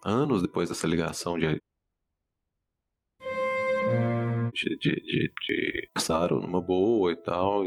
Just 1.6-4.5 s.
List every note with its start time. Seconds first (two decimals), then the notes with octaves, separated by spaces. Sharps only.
3.24 C5
3.87 A#2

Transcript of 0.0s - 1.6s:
Anos depois dessa ligação de.